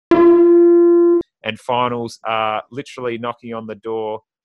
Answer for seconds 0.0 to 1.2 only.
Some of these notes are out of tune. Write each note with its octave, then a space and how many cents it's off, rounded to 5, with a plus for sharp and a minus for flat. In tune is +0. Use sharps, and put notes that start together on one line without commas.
F4 -25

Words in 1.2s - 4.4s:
and finals are literally knocking on the door